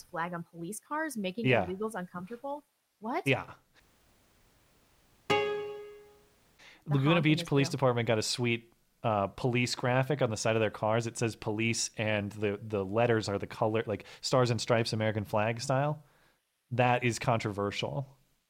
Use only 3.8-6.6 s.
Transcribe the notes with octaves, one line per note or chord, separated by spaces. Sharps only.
G#4 C#5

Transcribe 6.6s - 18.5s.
The Laguna Beach Police. Department got a sweet uh, police graphic on the side of their cars. It says police, and the, the letters are the color, like stars and stripes, American flag style. That is controversial